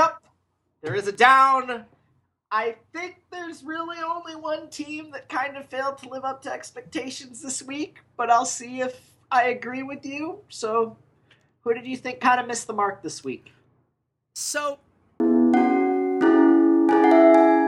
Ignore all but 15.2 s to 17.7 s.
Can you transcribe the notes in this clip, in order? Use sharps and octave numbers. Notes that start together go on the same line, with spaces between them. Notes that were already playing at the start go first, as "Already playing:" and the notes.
Already playing: B3 E4 G#4
C#4 F#4 F#5
C#4 E4 G#4
C#4 E4 G#4 G#5
F#5
E5
G#5